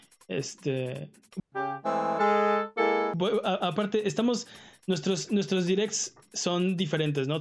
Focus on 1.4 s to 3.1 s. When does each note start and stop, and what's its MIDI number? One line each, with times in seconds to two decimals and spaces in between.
1.55 1.74 49
1.55 1.74 67
1.84 2.17 52
1.84 2.17 56
1.84 2.17 57
1.84 2.17 60
2.18 2.60 56
2.18 2.60 69
2.76 3.10 56
2.76 3.10 58
2.76 3.10 64
2.76 3.10 69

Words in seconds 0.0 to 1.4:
Este,